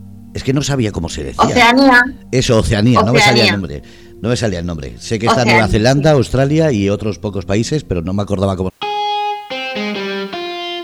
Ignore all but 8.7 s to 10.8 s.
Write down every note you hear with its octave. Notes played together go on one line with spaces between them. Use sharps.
G#4
C4
G#3
G3
F4